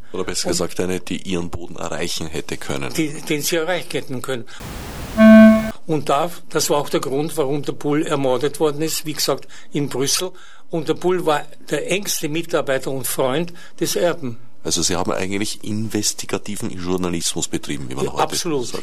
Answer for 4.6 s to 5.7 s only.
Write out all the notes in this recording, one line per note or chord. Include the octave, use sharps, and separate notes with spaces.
A3